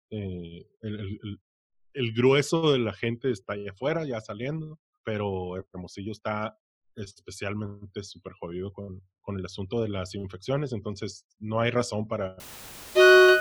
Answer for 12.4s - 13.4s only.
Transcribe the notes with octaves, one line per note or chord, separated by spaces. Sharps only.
F#4 D#5 F#6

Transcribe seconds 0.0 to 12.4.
el- el grueso de la gente está allá afuera, ya saliendo, pero Hermosillo está especialmente súper jodido con, con el asunto de las infecciones, entonces no hay razón para